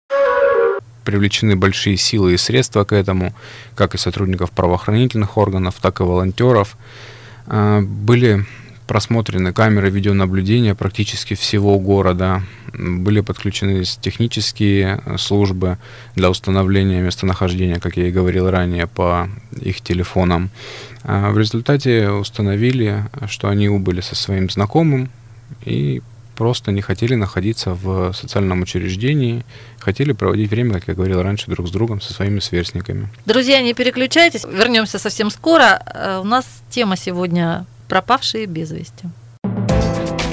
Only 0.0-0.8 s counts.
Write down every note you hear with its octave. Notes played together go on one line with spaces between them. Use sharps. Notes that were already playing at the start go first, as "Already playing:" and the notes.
C#5
B4
A#4
G4